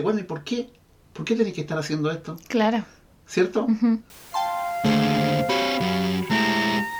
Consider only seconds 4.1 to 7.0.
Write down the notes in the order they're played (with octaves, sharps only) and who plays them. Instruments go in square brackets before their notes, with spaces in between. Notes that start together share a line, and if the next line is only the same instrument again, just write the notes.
[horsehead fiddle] F5 [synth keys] G5 A5 C6
[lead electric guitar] D#2 D3 [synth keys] A3 G#4 C5
[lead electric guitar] C4 C#5 [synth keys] F#4 G4 B5
[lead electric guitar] F#2 F#3
[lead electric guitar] G#3 E4 [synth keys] A3 G4 [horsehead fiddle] A#5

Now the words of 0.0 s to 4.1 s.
bueno, ¿y por qué? ¿Por qué tenés que estar haciendo esto? Claro. ¿Cierto? Ujú.